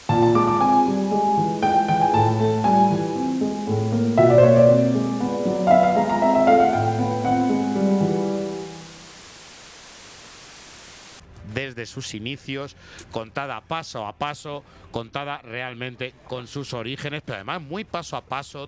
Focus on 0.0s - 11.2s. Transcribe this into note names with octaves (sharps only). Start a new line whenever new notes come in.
A#2 A5
A5
G#3 D6
D6
C4 G#5
G3
G#3
E3
G#3 G5
E3 G5
G#5
A2 A5
A3
G3 G#5
E3
C4
G#3
A2
A#3
B2 E5
D5
C5
A#3 C#5
D5
C4
G#3
B3
F#3
F5
B3 E5
F5
G#3 A#5
A#5
C4 E5
E5
A3 F5
F#5
A2 G5
B3
C4 F#5
G#3
G3
E3